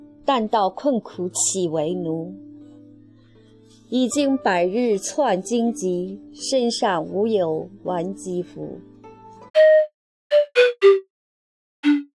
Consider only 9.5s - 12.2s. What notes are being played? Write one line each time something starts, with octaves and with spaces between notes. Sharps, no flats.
D#5
D5
B4
G4
D4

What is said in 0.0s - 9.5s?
但道困苦岂为奴？已经百日窜荆棘，身上无有完机服。